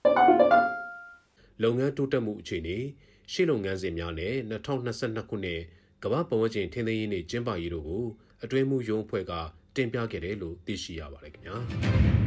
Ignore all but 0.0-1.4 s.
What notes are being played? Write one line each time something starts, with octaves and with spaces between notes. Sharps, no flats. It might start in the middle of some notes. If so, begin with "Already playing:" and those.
D5
F#5
F4
D5
F5